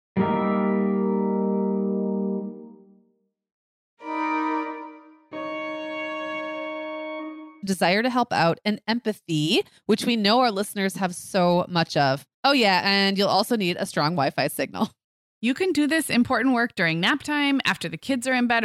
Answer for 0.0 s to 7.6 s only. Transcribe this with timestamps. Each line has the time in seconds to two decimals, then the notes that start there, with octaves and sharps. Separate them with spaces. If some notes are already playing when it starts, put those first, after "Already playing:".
0.17 G3 A#3 D#4 A#4 E5
4.02 D#4 A#4 D5 B5
5.33 D#4 C#5 C#6